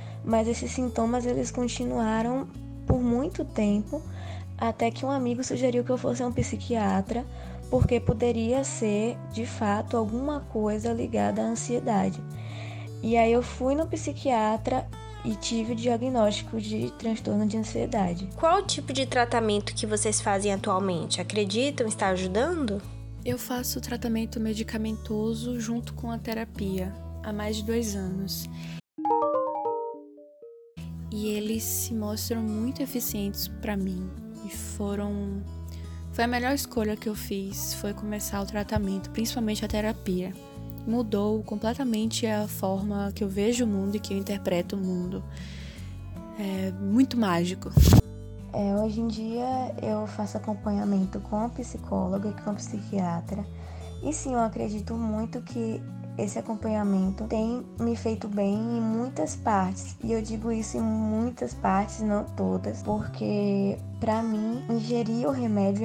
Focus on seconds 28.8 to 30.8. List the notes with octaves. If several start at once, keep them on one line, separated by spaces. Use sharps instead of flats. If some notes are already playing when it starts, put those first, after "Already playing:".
D#4
G#5
A#4 A#5
D#4 D5 D6
C5 C6
D5 A#5
G#5
A#4 A#5
G#4
D4
D5
A#4